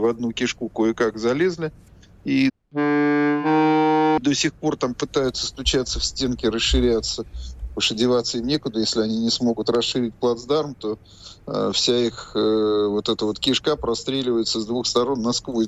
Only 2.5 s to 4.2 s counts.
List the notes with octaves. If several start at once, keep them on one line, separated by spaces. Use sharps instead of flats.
D3
D#3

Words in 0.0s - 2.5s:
в одну кишку кое-как залезли, и